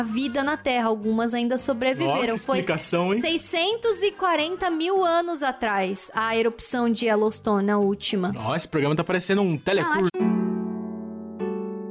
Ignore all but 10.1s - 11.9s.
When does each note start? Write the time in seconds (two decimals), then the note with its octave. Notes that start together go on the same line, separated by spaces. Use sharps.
10.14 F#4
10.19 F#2 F#3 A3 E4 G4
11.39 G3 F#4 A4